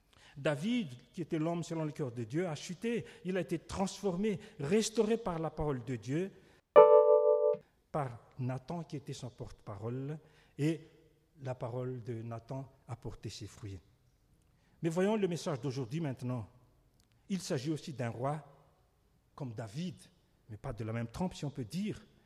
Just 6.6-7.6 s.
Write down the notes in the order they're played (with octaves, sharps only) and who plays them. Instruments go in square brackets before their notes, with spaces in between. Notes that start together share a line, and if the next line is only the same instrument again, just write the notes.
[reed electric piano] A4 B4 D5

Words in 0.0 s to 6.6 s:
David, qui était l'homme selon le cœur de Dieu, a chuté. Il a été transformé, restauré par la parole de Dieu,